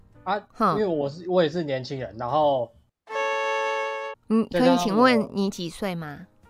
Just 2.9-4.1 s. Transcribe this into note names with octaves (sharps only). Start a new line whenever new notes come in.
A4 C#5